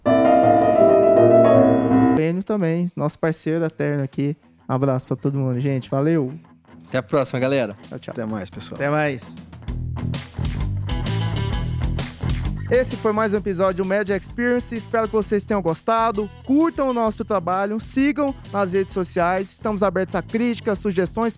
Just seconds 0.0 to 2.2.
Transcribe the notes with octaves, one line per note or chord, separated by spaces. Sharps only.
C2 D5 E5
D#5 F5
C2 D#5 F5
D#5
G3 E5
D#5
E5
A#2 D#5
E5
C#5 D#5
C2
C2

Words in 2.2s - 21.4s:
Enio também, nosso parceiro eterno aqui. Um abraço pra todo mundo, gente. Valeu. Até a próxima, galera. Tchau, tchau. Até mais, pessoal. Até mais. Esse foi mais um episódio do Media Experience. Espero que vocês tenham gostado. Curtam o nosso trabalho, sigam nas redes sociais. Estamos abertos a críticas, sugestões.